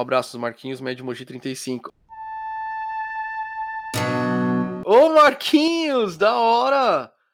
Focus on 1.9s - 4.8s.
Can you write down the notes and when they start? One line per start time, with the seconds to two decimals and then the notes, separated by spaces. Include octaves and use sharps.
2.11 A5
3.94 B2 D3 F#3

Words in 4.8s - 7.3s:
Ô, Marquinhos, da hora!